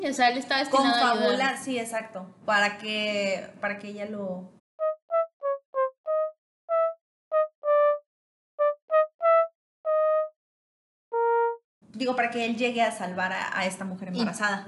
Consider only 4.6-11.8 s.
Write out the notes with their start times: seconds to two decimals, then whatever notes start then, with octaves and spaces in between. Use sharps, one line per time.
4.80 D#5
5.12 E5
5.43 C#5
5.75 C5
6.07 D#5
6.70 E5
7.33 D#5
7.65 D5
8.60 D5
8.92 D#5
9.23 E5
9.86 D#5
11.13 A#4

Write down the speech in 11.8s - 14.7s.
Digo, para que él llegue a salvar a, a esta mujer Y- embarazada.